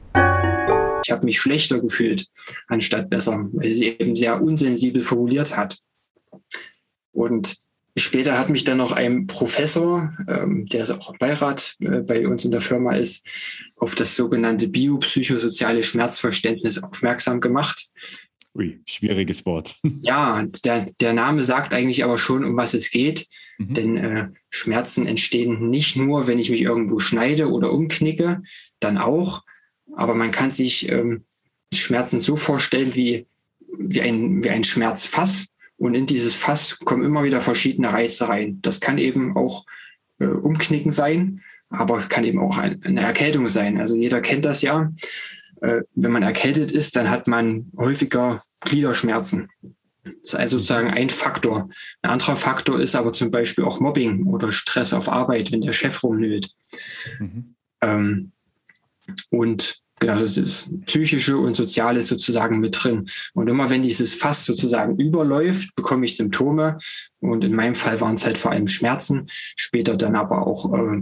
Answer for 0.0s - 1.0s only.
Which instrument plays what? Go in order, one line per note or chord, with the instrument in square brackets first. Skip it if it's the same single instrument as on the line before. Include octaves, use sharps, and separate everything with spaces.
[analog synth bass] F#2 [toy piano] C#4 F4 C#5 [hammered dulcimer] F#4 D5 G#5
[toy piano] E4
[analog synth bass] D1 [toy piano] G4 A4 A5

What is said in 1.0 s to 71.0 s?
Ich habe mich schlechter gefühlt, anstatt besser, weil sie eben sehr unsensibel formuliert hat. Und später hat mich dann noch ein Professor, ähm, der auch Beirat äh, bei uns in der Firma ist, auf das sogenannte biopsychosoziale Schmerzverständnis aufmerksam gemacht. Ui, schwieriges Wort. Ja, der, der Name sagt eigentlich aber schon, um was es geht. Mhm. Denn äh, Schmerzen entstehen nicht nur, wenn ich mich irgendwo schneide oder umknicke, dann auch. Aber man kann sich ähm, Schmerzen so vorstellen wie, wie, ein, wie ein Schmerzfass. Und in dieses Fass kommen immer wieder verschiedene Reize rein. Das kann eben auch äh, Umknicken sein, aber es kann eben auch eine Erkältung sein. Also jeder kennt das ja äh, wenn man erkältet ist, dann hat man häufiger Gliederschmerzen. Das ist also sozusagen ein Faktor. Ein anderer Faktor ist aber zum Beispiel auch Mobbing oder Stress auf Arbeit, wenn der Chef rumnölt. Mhm. Ähm, und genau, das ist psychische und soziale sozusagen mit drin. Und immer wenn dieses Fass sozusagen überläuft, bekomme ich Symptome. Und in meinem Fall waren es halt vor allem Schmerzen, später dann aber auch äh,